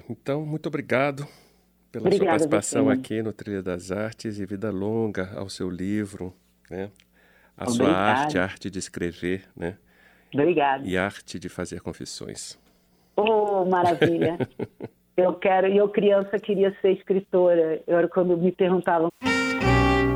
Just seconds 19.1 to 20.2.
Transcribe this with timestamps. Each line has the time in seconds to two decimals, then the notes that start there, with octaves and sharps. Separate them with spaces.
19.22 C4 A#4
19.62 B1 C#4 G4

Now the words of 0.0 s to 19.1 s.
Então, muito obrigado pela Obrigada, sua participação aqui no Trilha das Artes e vida longa ao seu livro, né? A Obrigada. sua arte, a arte de escrever, né? Obrigada. E a arte de fazer confissões. Oh, maravilha. eu quero, e eu criança queria ser escritora. Eu, quando me perguntavam